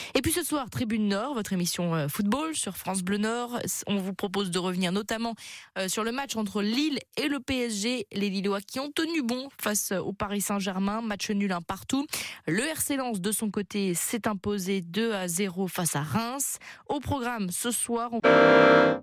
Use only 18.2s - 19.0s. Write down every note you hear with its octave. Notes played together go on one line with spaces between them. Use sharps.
G2 D#3 E3 A#3 C4 D5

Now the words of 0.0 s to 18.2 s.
Et puis ce soir, Tribune Nord, votre émission euh, football sur France Bleu Nord. On vous propose de revenir notamment euh, sur le match entre Lille et le PSG. Les Lillois qui ont tenu bon face au Paris Saint-Germain. Match nul un partout. Le RC Lens, de son côté, s'est imposé 2 à 0 face à Reims. Au programme, ce soir, on